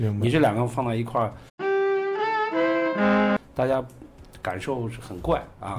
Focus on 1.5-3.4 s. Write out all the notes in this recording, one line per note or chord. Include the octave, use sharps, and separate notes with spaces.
G4
A4
E4 C5
G#3 C4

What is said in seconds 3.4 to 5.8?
大家感受是很怪啊。